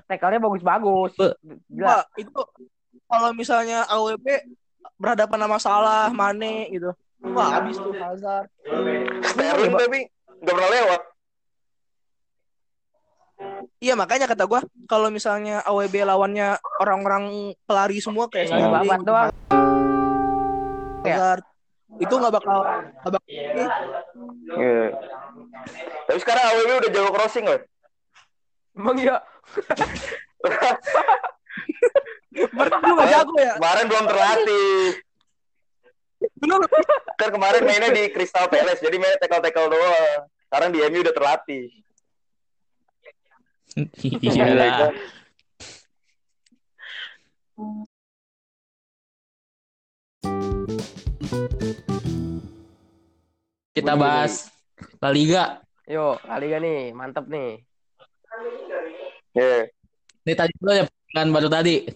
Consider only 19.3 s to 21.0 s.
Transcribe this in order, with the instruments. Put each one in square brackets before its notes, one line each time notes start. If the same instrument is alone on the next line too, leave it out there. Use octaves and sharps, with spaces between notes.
[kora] C#3 [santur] G4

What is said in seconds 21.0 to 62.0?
ya? Itu nggak bakal nggak bakal. Iya. Tapi sekarang AWB udah jago crossing loh. Emang iya. Berarti lu nggak jago ya? Kemarin belum terlatih. Bener. Kan kemarin mainnya di Crystal Palace, jadi mainnya tackle-tackle doang. Sekarang di MU udah terlatih. Iya lah. Kita bahas La Liga. Yuk, kali nih, mantep nih. Iya. Ini tadi dulu ya kan baru tadi.